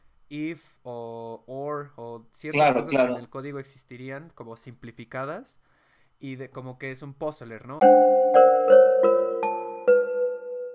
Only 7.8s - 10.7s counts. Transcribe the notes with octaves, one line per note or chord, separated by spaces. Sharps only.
C#4 D4 C5 F#5 G5
A#4 C5 D5 F#5
A#4 C5 C#5
F4 A#4
A5
B4